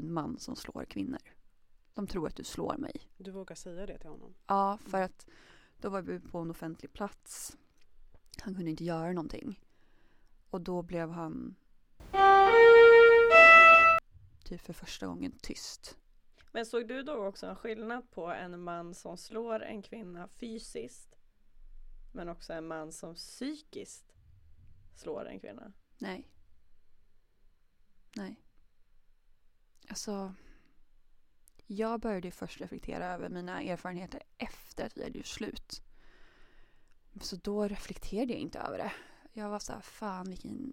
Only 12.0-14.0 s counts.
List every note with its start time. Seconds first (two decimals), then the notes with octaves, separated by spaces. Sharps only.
12.16 G4
12.49 A#4
13.31 E5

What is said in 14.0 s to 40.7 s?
typ för första gången tyst. Men såg du då också en skillnad på en man som slår en kvinna fysiskt men också en man som psykiskt slår en kvinna? Nej. Nej. Alltså. Jag började först reflektera över mina erfarenheter efter att vi hade gjort slut. Så då reflekterade jag inte över det. Jag var så här, fan vilken...